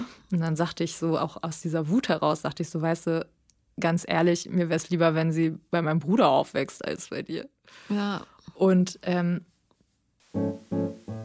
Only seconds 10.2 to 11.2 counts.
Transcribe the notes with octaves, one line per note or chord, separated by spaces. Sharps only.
G#2 F3 A3 C#4
G#2 F3 A3 C#4
A2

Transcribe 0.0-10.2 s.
Und dann sagte ich so, auch aus dieser Wut heraus, dachte ich so, weißt du, ganz ehrlich, mir wäre es lieber, wenn sie bei meinem Bruder aufwächst, als bei dir. ja, Und ähm,